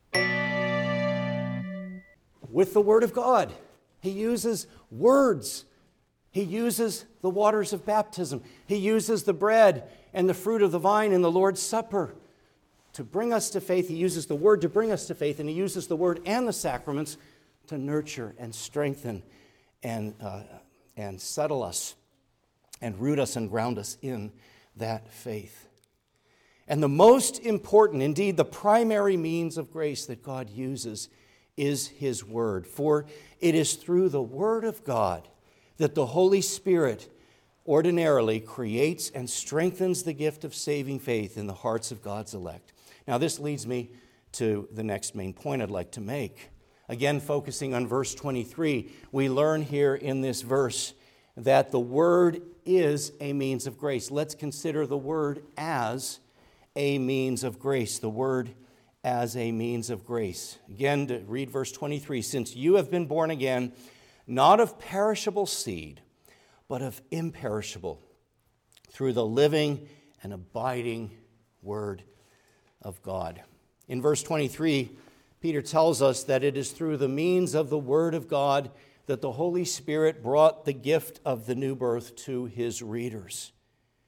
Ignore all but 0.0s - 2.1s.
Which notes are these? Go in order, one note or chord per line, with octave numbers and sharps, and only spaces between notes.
B2 F#3 D5 B6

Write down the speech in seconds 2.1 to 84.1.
with the Word of God. He uses words. He uses the waters of baptism. He uses the bread and the fruit of the vine in the Lord's Supper to bring us to faith. He uses the Word to bring us to faith, and He uses the Word and the sacraments to nurture and strengthen and, uh, and settle us and root us and ground us in that faith. And the most important, indeed, the primary means of grace that God uses is His Word. For it is through the Word of God that the Holy Spirit ordinarily creates and strengthens the gift of saving faith in the hearts of God's elect. Now, this leads me to the next main point I'd like to make. Again, focusing on verse 23, we learn here in this verse that the Word is a means of grace. Let's consider the Word as a means of grace. The Word as a means of grace. Again, to read verse 23 Since you have been born again, not of perishable seed, but of imperishable, through the living and abiding Word of God. In verse 23, Peter tells us that it is through the means of the Word of God that the Holy Spirit brought the gift of the new birth to his readers.